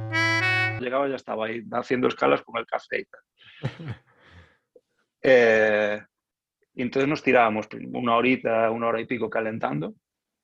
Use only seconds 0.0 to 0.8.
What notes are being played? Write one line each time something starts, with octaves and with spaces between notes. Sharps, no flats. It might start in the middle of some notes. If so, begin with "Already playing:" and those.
Already playing: A2
E4
F#4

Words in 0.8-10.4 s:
Llegaba, ya estaba ahí haciendo escalas con el café y tal. Eh, y entonces nos tirábamos una horita, una hora y pico calentando.